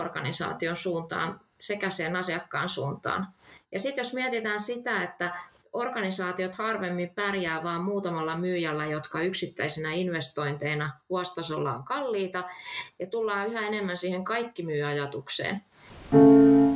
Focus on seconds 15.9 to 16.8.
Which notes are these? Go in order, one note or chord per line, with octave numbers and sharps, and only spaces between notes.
C#3 A3